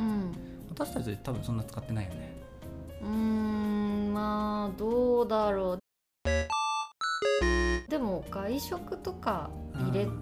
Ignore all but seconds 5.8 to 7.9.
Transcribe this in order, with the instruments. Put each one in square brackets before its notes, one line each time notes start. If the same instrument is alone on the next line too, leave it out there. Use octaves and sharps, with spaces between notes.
[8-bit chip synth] D#2 C#5 B6
A5 D6
E6 F#6
G#4 C#5
B1 F4 A#6